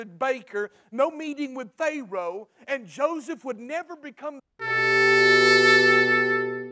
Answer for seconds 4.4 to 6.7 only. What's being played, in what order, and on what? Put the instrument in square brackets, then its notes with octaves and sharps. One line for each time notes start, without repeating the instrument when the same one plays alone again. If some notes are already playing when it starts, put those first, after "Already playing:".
[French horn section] B2 G4 [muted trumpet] A4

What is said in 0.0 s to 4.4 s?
baker, no meeting with Pharaoh, and Joseph would never become